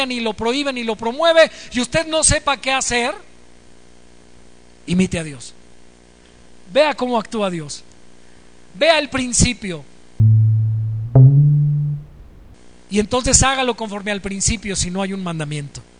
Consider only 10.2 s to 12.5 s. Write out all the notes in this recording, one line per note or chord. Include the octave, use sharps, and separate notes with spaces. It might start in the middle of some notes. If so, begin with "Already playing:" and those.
Already playing: A2
A#2
C3
C#3
D3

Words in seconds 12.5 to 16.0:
y entonces hágalo conforme al principio si no hay un mandamiento